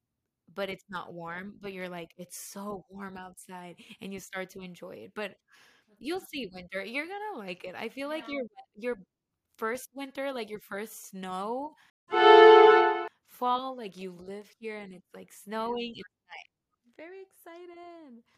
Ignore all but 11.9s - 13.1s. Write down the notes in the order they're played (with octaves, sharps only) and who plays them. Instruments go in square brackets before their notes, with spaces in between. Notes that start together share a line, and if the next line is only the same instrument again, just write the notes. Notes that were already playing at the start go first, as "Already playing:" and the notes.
[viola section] F4 G#4 A4 F#5